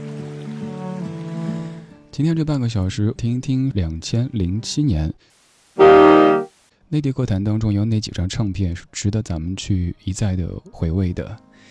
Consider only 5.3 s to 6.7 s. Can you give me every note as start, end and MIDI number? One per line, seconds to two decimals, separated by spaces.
5.79 6.37 51
5.79 6.37 53
5.79 6.37 55
5.79 6.37 58
5.79 6.37 63
5.79 6.37 67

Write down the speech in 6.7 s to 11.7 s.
内地歌坛当中有哪几张唱片是值得咱们去一再的回味的。